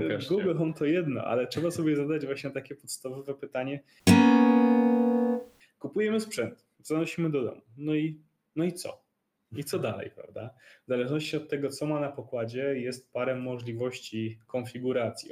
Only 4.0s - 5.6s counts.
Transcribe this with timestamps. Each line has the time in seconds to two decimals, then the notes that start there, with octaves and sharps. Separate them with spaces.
4.07 A#3 B3 C#4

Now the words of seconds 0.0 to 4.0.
Google Home to jedno, ale trzeba sobie zadać właśnie takie podstawowe pytanie.